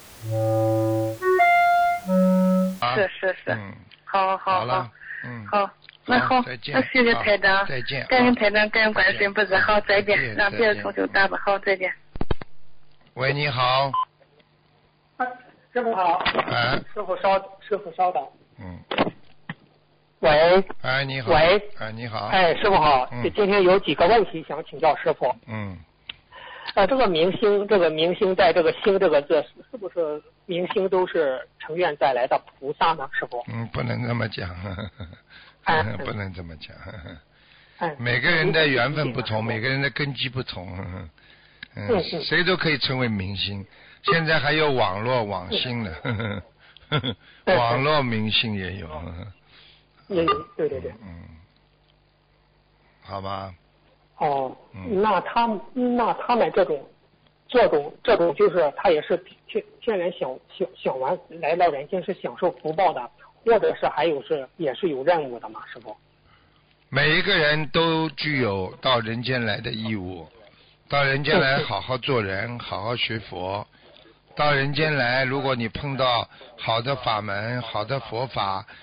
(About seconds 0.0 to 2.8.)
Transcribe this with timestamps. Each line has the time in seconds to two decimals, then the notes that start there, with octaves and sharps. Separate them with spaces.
0.20 A2
1.21 F#4
1.39 F5
2.06 F#3